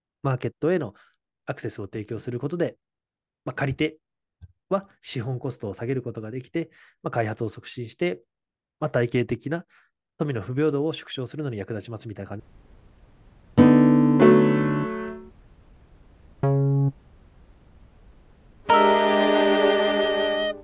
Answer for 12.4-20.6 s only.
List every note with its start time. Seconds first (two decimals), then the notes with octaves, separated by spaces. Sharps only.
13.58 D3 B3 D#4
14.20 F#3 A3
16.43 C#3
18.70 G#3 D4 G4 A#4 D#5 E5